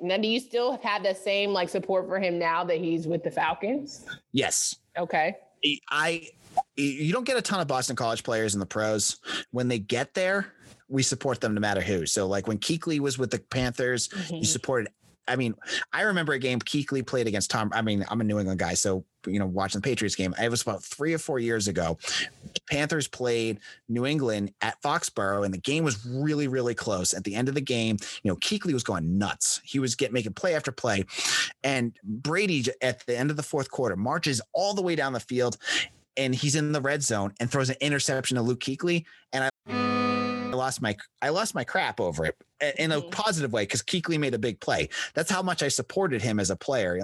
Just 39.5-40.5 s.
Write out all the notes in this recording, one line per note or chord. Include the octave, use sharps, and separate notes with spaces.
G#2 B3